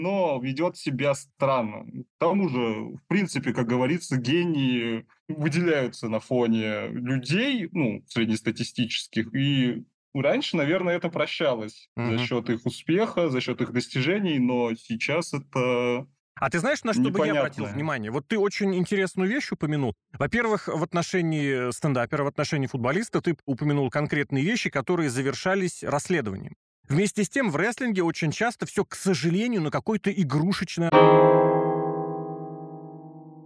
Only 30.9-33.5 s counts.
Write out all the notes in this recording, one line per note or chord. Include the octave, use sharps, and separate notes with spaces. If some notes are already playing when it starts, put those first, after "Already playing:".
D#3 E3 C4 E4 G#4 C5